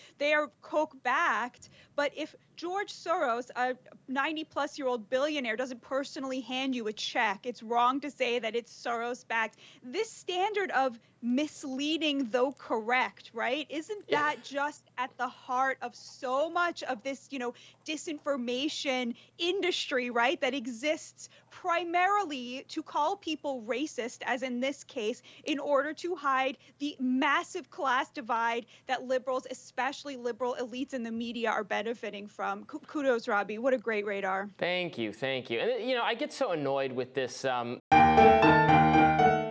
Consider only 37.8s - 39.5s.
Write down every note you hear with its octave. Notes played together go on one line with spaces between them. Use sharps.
D#2 G5
A3 G5
D#3 A5
D#2 G5
D#3 G5
A3 F#5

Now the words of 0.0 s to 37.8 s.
They are Koch backed. But if George Soros, a 90 plus year old billionaire, doesn't personally hand you a check. It's wrong to say that it's Soros backed. This standard of misleading, though correct, right? Isn't that yeah. just at the heart of so much of this, you know, disinformation industry, right? That exists primarily to call people racist, as in this case, in order to hide the massive class divide that liberals, especially liberal elites in the media, are benefiting from Um, kudos, Robby. What a great radar. Thank you, thank you. And you know, I get so annoyed with this, um,